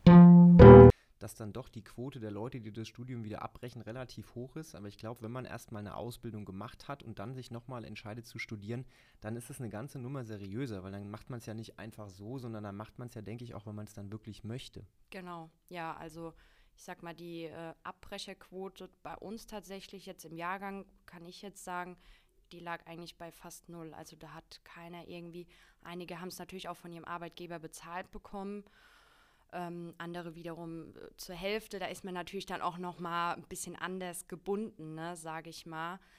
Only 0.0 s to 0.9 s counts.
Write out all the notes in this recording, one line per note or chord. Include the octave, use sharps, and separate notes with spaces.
F3
D#2 A#2 G3 B3